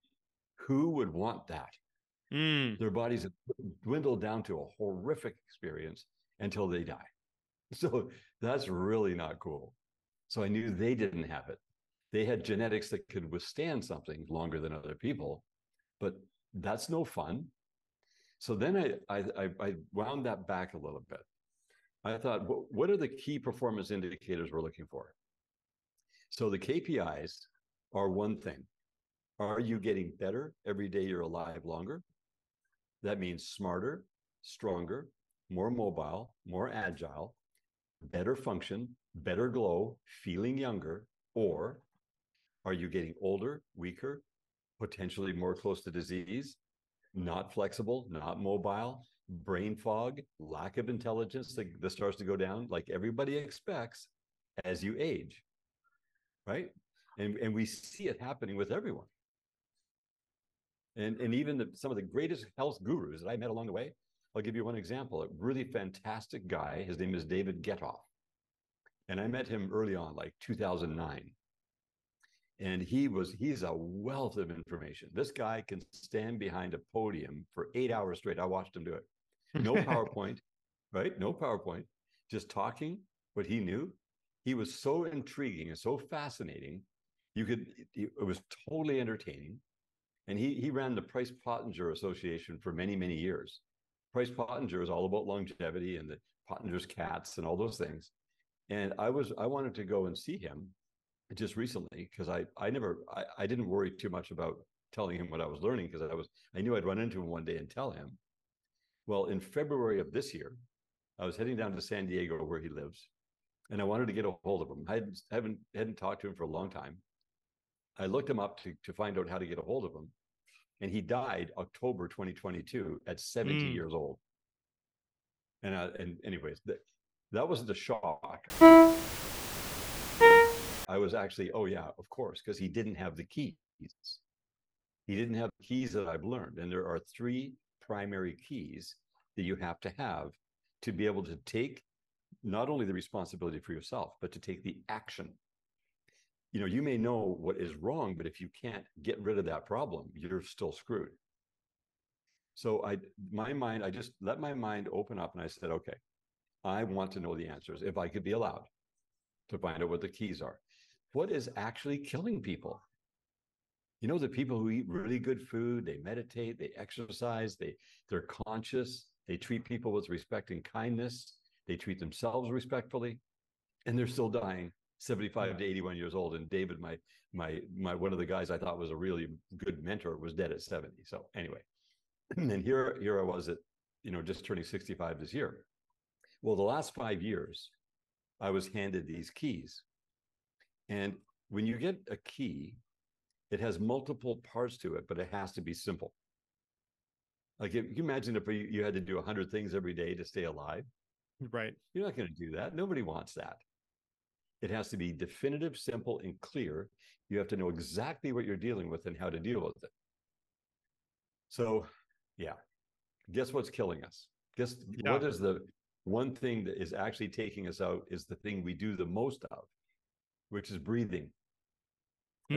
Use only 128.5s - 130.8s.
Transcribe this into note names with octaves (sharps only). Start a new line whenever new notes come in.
E4
A#4